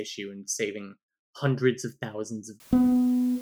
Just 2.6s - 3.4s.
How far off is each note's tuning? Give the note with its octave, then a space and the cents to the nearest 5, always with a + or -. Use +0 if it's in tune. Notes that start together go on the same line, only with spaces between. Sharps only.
B3 +15